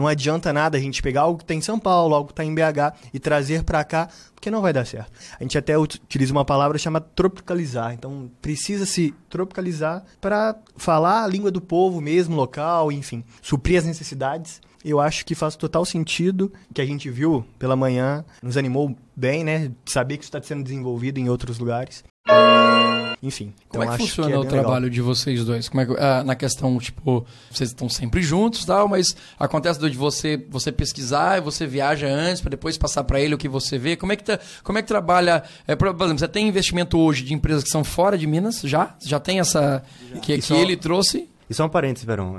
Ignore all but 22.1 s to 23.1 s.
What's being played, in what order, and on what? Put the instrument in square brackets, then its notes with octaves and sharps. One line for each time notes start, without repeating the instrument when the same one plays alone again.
[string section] A#2 B4 F6 [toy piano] A4 D#5 [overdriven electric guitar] C#5